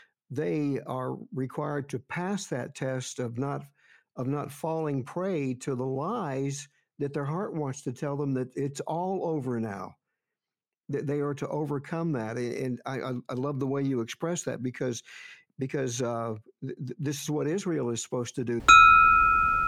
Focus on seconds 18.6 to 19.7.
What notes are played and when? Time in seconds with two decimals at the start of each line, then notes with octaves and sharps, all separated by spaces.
18.68 E6 F6 D#7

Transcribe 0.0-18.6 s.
they are required to pass that test of not of not falling prey to the lies that their heart wants to tell them that it's all over now that they are to overcome that. And I, I love the way you express that because because uh, th- this is what Israel is supposed to do.